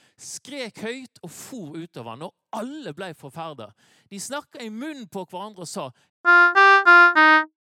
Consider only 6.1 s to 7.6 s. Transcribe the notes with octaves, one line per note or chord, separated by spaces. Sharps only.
F4
G4
F4
D#4